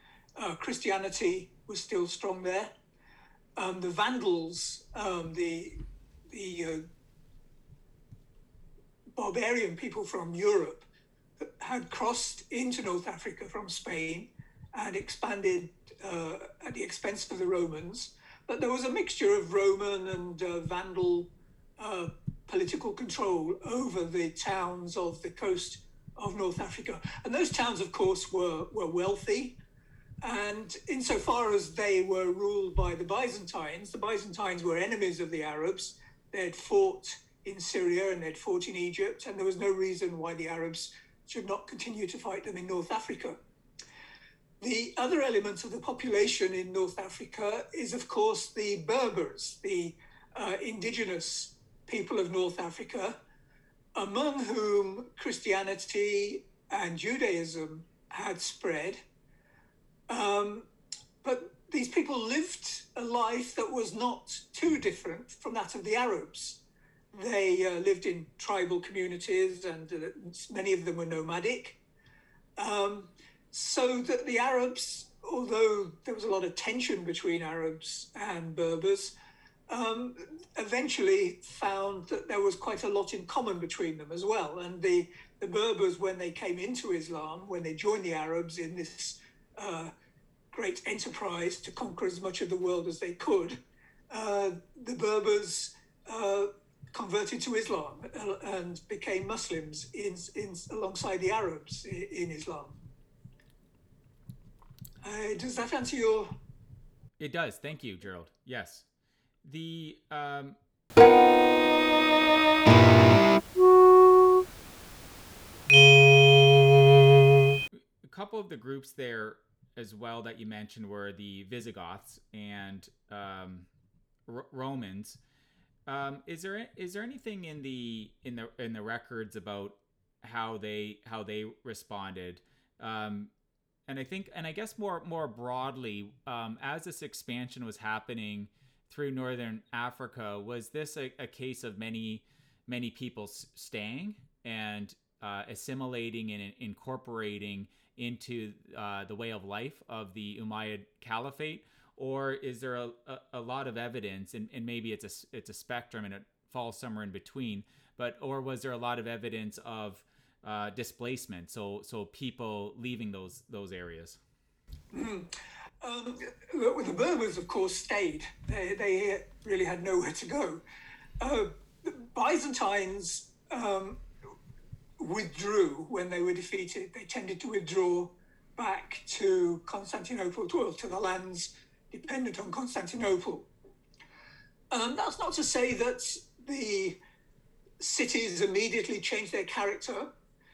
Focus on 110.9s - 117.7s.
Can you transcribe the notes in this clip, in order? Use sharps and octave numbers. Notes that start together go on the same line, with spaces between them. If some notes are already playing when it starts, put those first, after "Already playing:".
B3 C4 D#4 F4 A#4 F#5
G2 A#2 G3 E4
F#4
C#3 D#7 G7